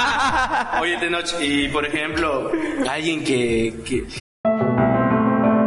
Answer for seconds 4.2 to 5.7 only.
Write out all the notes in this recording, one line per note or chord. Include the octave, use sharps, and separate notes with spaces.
A3 E5
B2
C2
C4
A3
C4
A3 D5